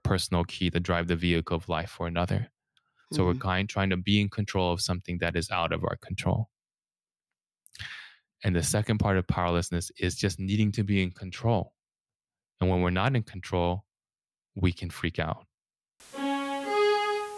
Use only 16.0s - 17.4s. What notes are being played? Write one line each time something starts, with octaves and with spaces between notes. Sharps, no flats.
C#4
G#4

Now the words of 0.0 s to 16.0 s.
personal key to drive the vehicle of life for another. So mm-hmm. we're kind trying to be in control of something that is out of our control. And the second part of powerlessness is just needing to be in control. And when we're not in control, we can freak out.